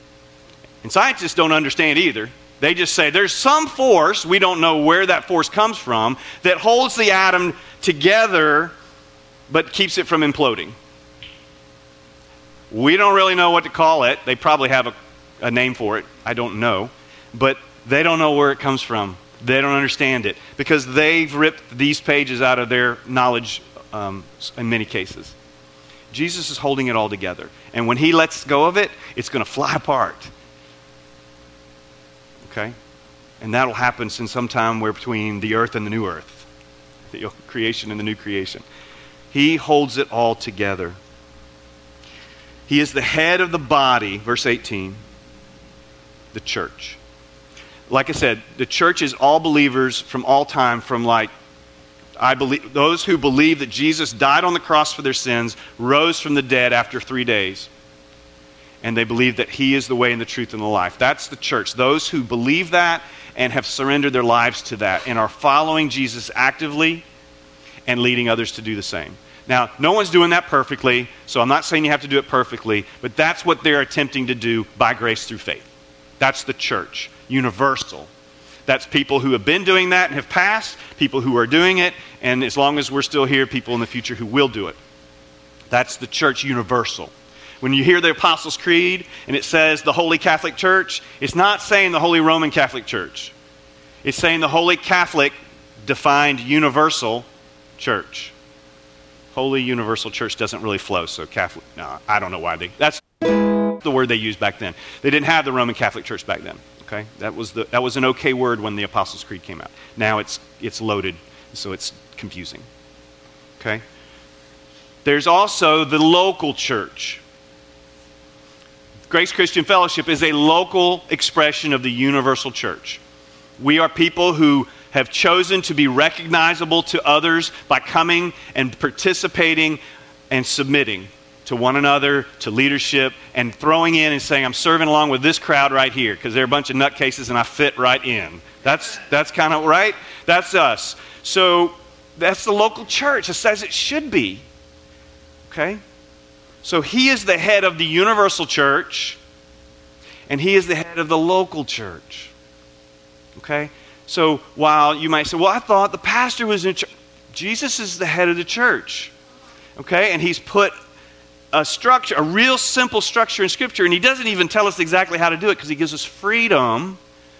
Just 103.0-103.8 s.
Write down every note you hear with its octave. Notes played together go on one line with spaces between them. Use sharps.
G#3 E4 B4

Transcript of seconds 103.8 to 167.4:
the word they used back then. They didn't have the Roman Catholic Church back then, okay? That was, the, that was an okay word when the Apostles' Creed came out. Now it's, it's loaded, so it's confusing, okay? There's also the local church. Grace Christian Fellowship is a local expression of the universal church. We are people who have chosen to be recognizable to others by coming and participating and submitting to one another, to leadership, and throwing in and saying, I'm serving along with this crowd right here because they're a bunch of nutcases and I fit right in. That's, that's kind of right. That's us. So that's the local church. It says it should be. Okay? So he is the head of the universal church, and he is the head of the local church. Okay? So while you might say, well, I thought the pastor was in charge, Jesus is the head of the church. Okay? And he's put a structure, a real simple structure in Scripture, and he doesn't even tell us exactly how to do it because he gives us freedom